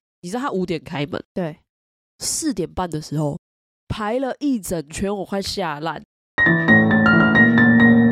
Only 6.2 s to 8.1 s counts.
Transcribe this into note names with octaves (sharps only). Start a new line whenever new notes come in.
A#6
E3 A6
A2 A#6
A2 A6
F6
E3
F6
A#2 A#6
A#2 A6
A#2 A#6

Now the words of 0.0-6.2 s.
你知道他五点开门，对，四点半的时候排了一整圈，我快吓烂。